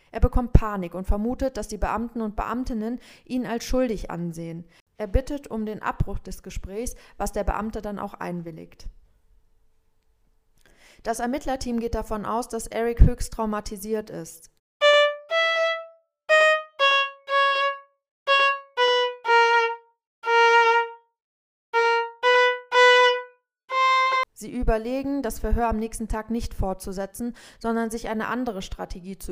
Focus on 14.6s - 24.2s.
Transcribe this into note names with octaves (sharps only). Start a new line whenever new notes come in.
D5
E5
D#5
C#5
C#5
C#5
B4
A#4
A#4
A#4
B4
B4
C5